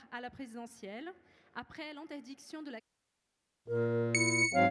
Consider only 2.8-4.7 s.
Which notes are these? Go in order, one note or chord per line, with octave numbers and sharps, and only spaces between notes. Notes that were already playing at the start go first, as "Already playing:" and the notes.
A#2 A#4
E4 C#7
G#2 F#3 C4 C#5 F5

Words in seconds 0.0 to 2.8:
à la présidentielle après l'interdiction de la